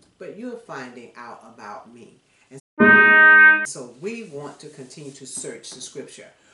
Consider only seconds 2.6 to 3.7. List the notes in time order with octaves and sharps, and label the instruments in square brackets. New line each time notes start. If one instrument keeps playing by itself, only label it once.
[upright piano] G#3 [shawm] D#4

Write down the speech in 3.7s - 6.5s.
so we want to continue to search the scripture.